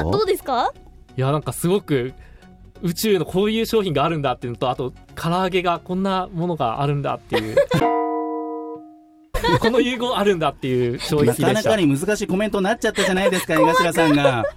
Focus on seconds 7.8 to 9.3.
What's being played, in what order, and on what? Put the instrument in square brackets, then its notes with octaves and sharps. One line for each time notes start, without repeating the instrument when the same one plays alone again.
[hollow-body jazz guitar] D#4 F5 F#5 [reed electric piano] A#4 B5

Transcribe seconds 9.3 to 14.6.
この融合あるんだっていう衝な撃でした。かなかに難しいコメントになっちゃったじゃないですか 江頭さんが。